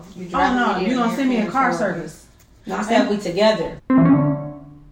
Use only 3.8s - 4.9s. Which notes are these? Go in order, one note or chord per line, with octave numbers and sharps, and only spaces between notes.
C4
E3
C#4
D3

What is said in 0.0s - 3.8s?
Oh, you Oh no, you there, gonna send me a car for service? No, I said we together.